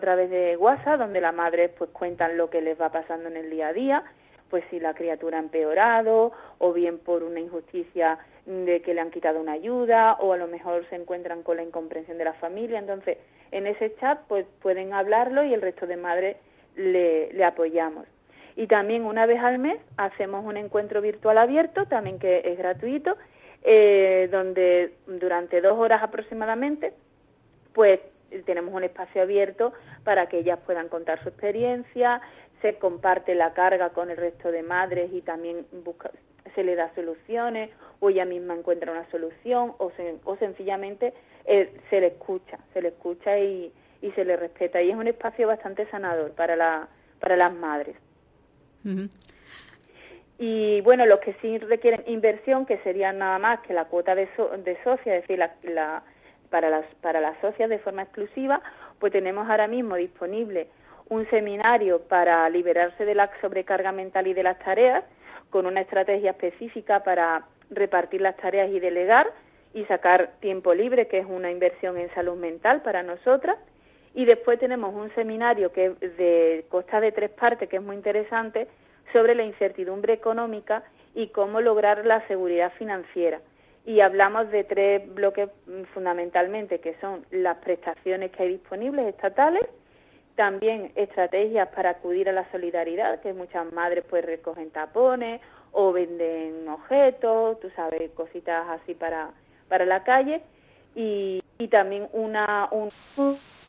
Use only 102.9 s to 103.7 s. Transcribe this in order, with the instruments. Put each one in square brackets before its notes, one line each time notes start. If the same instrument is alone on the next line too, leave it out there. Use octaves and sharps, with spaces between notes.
[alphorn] C#4